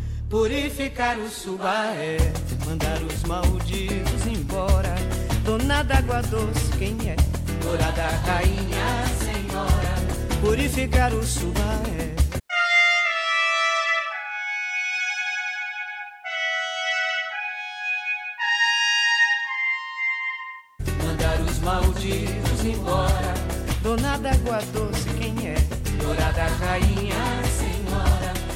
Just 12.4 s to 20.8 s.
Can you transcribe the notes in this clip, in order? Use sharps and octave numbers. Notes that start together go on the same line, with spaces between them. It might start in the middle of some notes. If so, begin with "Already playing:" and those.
D#5 F5
D5 E5
F#5 G#5
E5 F#5
F#5 G#5
G#5 A#5
A#5 C6